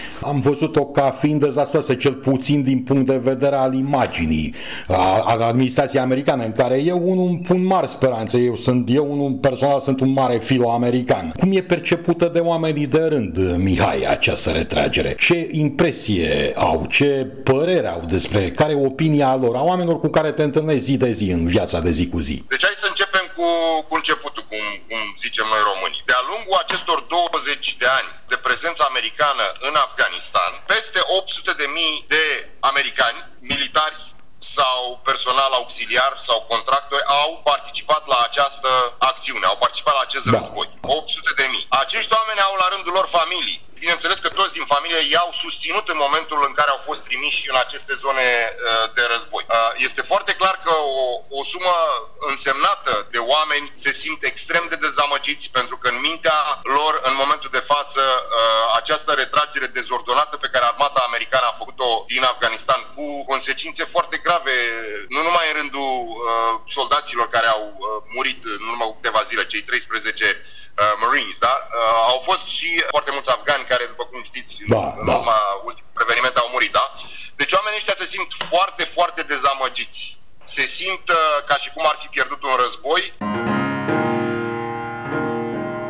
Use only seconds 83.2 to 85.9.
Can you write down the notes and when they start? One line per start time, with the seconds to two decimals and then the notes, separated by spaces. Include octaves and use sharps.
83.21 G#2
83.34 A#2
83.46 G#2 C#3
83.88 A#2 D#3
85.05 C#3
85.12 A#2 D#3
85.53 D#3 G#3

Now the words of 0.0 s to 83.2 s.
am văzut-o ca fiind dezastroasă, cel puțin din punct de vedere al imaginii a, a administrației americane, în care eu unul pun mari speranțe, eu sunt, eu unul personal sunt un mare filo-american. Cum e percepută de oamenii de rând, Mihai, această retragere? Ce impresie au, ce părere au despre, care e opinia lor, a oamenilor cu care te întâlnești zi de zi în viața de zi cu zi? Deci hai să începem cu, cu începutul, cum, cum zicem noi românii. De-a lungul acestor 20 de ani de prezență americană în Afganistan, peste 800 de mii de americani, militari sau personal auxiliar sau contractori au participat la această acțiune, au participat la acest da. război. 800 de mii. Acești oameni au la rândul lor familii, bineînțeles că toți din familie i-au susținut în momentul în care au fost trimiși în aceste zone uh, de război. Uh, este foarte clar că o, o sumă însemnată de oameni se simt extrem de dezamăgiți pentru că în mintea lor, în momentul de față, uh, această retragere dezordonată pe care armata americană a făcut-o din Afganistan cu consecințe foarte grave, nu numai în rândul soldaților care au murit în urmă cu câteva zile, cei 13 uh, Marines, da? Uh, au fost și foarte mulți afgani care, după cum știți, da, în da. urma ultimului eveniment au murit, da? Deci oamenii ăștia se simt foarte, foarte dezamăgiți. Se simt uh, ca și cum ar fi pierdut un război.